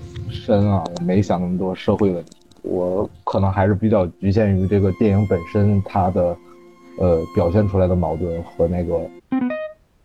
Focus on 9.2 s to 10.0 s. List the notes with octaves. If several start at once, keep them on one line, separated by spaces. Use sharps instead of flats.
C4
B3
D#5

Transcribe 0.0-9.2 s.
深啊，我没想那么多社会问题，我可能还是比较局限于这个电影本身它的，呃，表现出来的矛盾和那个，